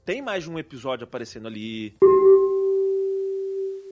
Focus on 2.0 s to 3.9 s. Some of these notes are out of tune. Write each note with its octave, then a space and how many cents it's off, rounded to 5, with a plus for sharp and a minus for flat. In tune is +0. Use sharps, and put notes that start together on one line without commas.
G4 -20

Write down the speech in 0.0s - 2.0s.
tem mais de um episódio aparecendo ali.